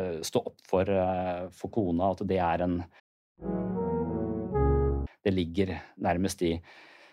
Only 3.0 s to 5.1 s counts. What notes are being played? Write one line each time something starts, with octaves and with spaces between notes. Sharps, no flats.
A1 E3 F#3 G#3
E2 A#3 A#4
A2 F#3
C#2 A#2 G#4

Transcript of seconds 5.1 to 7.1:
Det ligger nærmest i